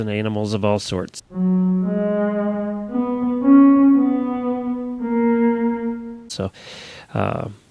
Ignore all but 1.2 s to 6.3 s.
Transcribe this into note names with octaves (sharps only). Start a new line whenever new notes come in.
F#3
G#3
B3
C#4
B3
A#3